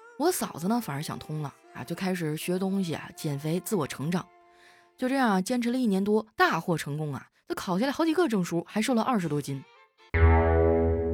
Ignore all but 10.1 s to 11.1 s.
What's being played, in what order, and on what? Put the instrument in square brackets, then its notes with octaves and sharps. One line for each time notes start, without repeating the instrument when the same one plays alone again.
[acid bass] E2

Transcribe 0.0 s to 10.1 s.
我嫂子呢反而想通了啊，就开始学东西啊，减肥，自我成长。就这样坚持了一年多，大获成功啊！就考下来好几个证书，还瘦了二十多斤。